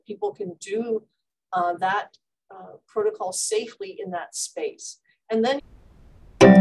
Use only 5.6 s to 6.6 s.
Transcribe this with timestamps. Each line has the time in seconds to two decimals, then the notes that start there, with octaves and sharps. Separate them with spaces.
6.41 C3 F#3 G3 E4 D5